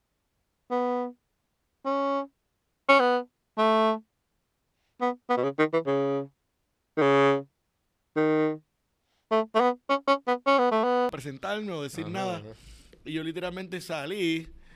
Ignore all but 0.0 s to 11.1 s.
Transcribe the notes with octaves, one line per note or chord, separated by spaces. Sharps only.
B3
C#4
C#4
B3
A3
B3
B3
B2
C#3
D#3
E3
C#3
D#3
C#3
D#3
A3
A3
B3
C#4
C#4
B3
C#4
B3
A3
B3